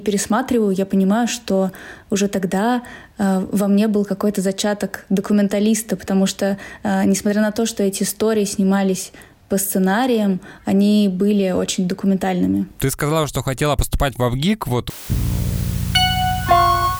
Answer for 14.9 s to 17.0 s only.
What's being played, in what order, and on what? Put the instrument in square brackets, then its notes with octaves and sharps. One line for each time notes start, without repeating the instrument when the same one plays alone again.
[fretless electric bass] F1 A#1
[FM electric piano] F#5 F#6
[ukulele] F4 F5 [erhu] C#6